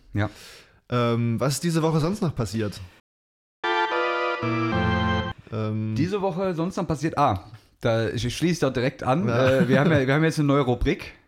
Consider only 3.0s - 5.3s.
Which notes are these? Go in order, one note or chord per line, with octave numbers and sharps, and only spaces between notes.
F4 A4 G5 A5 B5 D6
F4 B4 D5 D#5
A#2 E4 D6
F2 A2 C5 G5